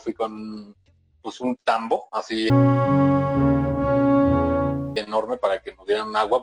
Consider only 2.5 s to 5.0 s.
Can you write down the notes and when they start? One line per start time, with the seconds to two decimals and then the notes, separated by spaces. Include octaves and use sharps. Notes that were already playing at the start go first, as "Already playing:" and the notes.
Already playing: B2 C#4
2.84 F#2 C#3
3.31 D#2 C#3
3.78 C#2 B2 C#4
4.24 E2 C#3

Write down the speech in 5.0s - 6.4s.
enorme para que nos dieran agua